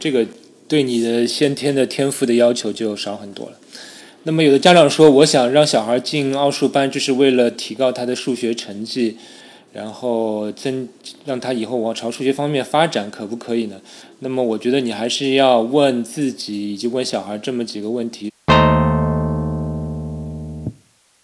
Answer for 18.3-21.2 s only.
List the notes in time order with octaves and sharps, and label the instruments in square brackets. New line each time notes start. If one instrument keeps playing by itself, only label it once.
[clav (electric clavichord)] D#2 A3 C5 D#5 A#5